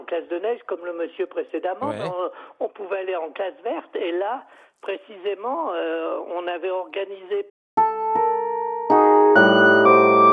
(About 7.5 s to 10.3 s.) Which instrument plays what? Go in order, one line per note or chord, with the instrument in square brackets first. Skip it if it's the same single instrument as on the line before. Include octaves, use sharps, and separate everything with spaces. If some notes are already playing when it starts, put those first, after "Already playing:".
[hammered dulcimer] A4
A#4
[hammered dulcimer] D#4 F#4 [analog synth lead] G#4
[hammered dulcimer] A2 G3 [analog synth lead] F#6
[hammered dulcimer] F#4 C5 [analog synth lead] D6